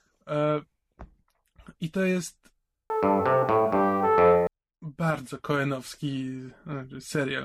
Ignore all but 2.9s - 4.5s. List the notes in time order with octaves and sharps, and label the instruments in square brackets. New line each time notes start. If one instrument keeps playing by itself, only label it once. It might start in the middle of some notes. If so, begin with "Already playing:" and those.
Already playing: [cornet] A4
[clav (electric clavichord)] G2
C3
A2
[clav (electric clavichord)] G2 [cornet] G4
[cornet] A4
[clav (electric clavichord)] F2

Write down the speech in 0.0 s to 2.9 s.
E, I to jest